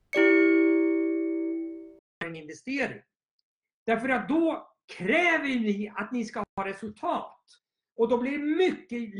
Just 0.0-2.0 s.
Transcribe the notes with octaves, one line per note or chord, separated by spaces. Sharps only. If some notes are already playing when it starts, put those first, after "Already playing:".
E4 G4 D5 C#7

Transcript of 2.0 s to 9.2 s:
det är en investering. Därför att då kräver ni att ni ska ha resultat. Och då blir det mycket